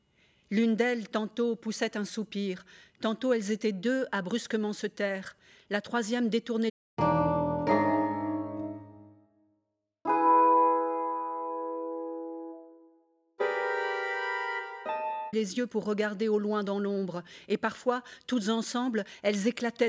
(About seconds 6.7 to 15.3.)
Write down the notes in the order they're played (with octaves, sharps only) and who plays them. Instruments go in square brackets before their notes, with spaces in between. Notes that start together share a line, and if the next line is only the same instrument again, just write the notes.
[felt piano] E1 D#3 [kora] A#3 D4
[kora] G#2 G#4 A#4 [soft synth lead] D#4 [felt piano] C#5 E5
[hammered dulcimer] E4 G#4 B4
[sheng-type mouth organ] G4 A#4 B5 [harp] G#4 B4 D5
[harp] D#5 A5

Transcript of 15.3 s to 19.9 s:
les yeux pour regarder au loin dans l'ombre, et parfois, toutes ensemble, elles éclataient